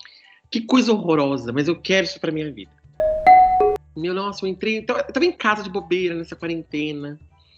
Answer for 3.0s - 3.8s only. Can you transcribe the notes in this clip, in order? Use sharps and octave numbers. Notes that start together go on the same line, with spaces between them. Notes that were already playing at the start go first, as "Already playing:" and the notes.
Already playing: D#5
F#5
G#4